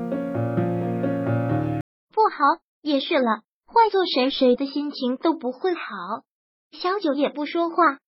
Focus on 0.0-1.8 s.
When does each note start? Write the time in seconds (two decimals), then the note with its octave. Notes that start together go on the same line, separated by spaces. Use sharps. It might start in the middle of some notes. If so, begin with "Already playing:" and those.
Already playing: F3 A#3
0.12 C#4
0.35 A#2
0.57 F3
0.81 A#3
1.03 C#4
1.26 A#2
1.49 D#2